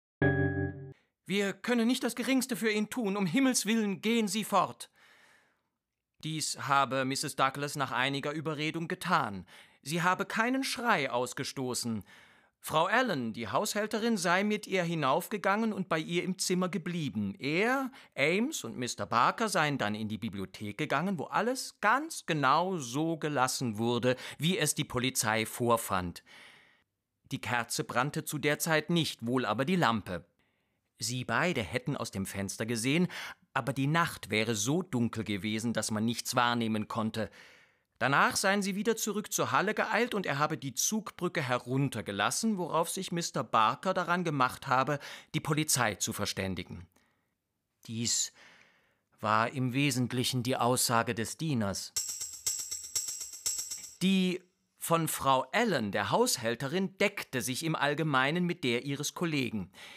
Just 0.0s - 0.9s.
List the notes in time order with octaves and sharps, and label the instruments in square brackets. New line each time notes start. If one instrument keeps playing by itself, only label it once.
[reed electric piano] F#2 C#3 D4 G4 G#6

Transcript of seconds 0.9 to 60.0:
Wir können nicht das Geringste für ihn tun. Um Himmels willen gehen Sie fort. Dies habe Mrs. Douglas nach einiger Überredung getan. Sie habe keinen Schrei ausgestoßen. Frau Allen, die Haushälterin, sei mit ihr hinaufgegangen und bei ihr im Zimmer geblieben. Er, Ames und Mr. Barker seien dann in die Bibliothek gegangen, wo alles ganz genau so gelassen wurde, wie es die Polizei vorfand. Die Kerze brannte zu der Zeit nicht, wohl aber die Lampe. Sie beide hätten aus dem Fenster gesehen, aber die Nacht wäre so dunkel gewesen, dass man nichts wahrnehmen konnte. Danach seien sie wieder zurück zur Halle geeilt und er habe die Zugbrücke heruntergelassen, worauf sich Mr. Barker daran gemacht habe, die Polizei zu verständigen. Dies war im Wesentlichen die Aussage des Dieners. Die von Frau Allen, der Haushälterin, deckte sich im Allgemeinen mit der ihres Kollegen.